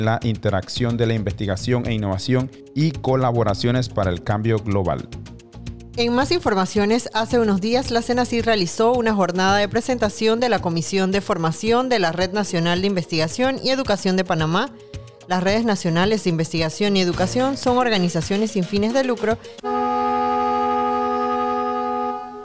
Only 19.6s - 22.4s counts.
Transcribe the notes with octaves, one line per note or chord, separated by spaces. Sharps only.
B3 G#4